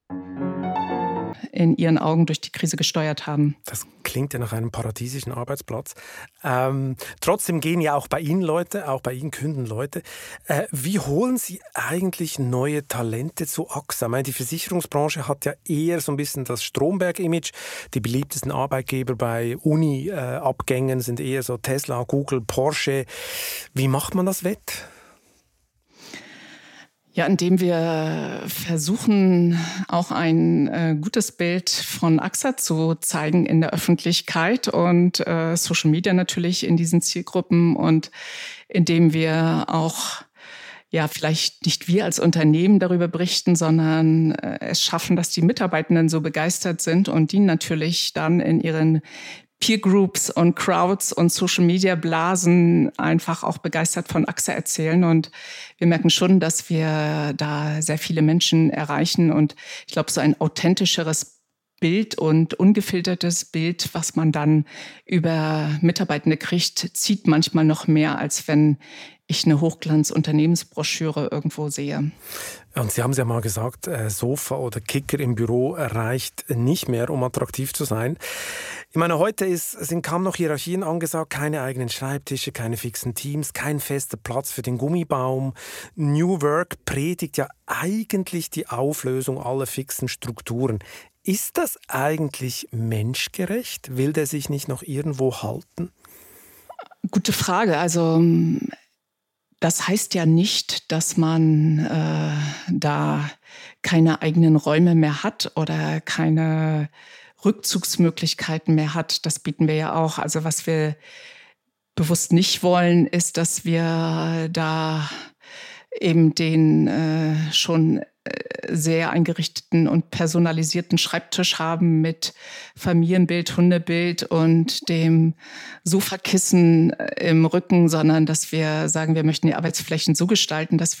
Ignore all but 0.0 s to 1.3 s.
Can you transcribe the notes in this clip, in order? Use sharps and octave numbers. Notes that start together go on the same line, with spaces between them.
F#2
C#3 F#3
F#2 F#5
A5
F3 A#3 F#5
A2 A#5